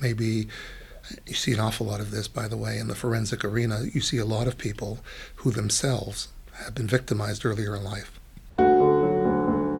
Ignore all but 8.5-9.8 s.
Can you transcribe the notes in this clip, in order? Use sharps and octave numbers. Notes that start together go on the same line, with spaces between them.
D2 F#4
D3
F#3
D2
D2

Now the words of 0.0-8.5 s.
Maybe you see an awful lot of this, by the way, in the forensic arena. You see a lot of people who themselves have been victimized earlier in life